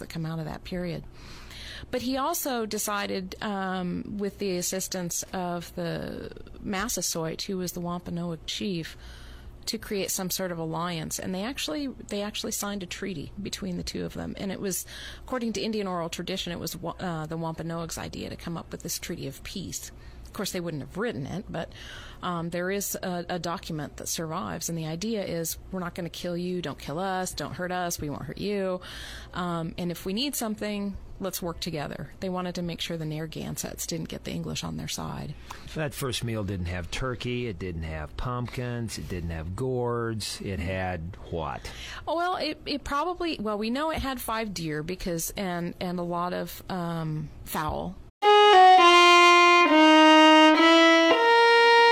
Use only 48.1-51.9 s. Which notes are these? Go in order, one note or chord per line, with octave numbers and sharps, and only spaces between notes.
G#4
F#4
F4
D#4
E4
A#4